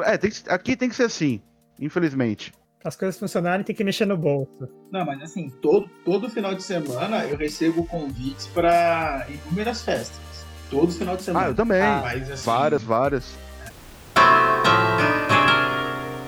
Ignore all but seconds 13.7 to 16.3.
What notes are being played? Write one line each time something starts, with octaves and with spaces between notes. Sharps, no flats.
C3 F#3 A3 B3 C4 E4
A2 F3 E5 A#5
B3 D4 D#4
C3 F#3 D4 G#4 A4
A#4